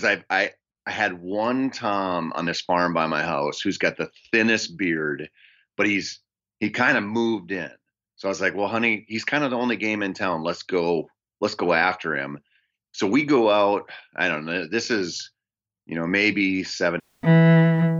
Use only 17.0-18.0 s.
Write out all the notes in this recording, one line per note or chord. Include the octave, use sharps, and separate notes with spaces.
E3